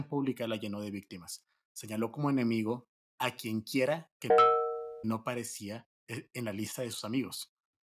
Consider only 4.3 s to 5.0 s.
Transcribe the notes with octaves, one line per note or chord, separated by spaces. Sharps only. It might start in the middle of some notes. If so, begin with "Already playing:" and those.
Already playing: A#4 D#5 F#5
E6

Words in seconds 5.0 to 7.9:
no parecía eh, en la lista de sus amigos.